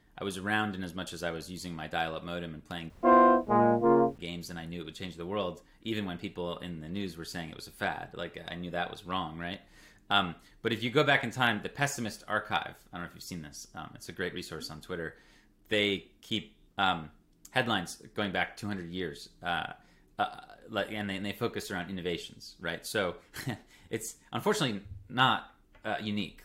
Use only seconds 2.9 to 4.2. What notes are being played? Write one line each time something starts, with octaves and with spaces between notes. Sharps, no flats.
B3 E4 F4 C5
A#2 G#3
C#3 A#3 F4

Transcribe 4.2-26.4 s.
games, and I knew it would change the world. Even when people in the news were saying it was a fad, like I knew that was wrong, right? Um, but if you go back in time, the Pessimist Archive, I don't know if you've seen this. Um, it's a great resource on Twitter. They keep um, headlines going back 200 years. Uh, uh, and, they, and, they, focus around innovations, right? So it's unfortunately not uh, unique.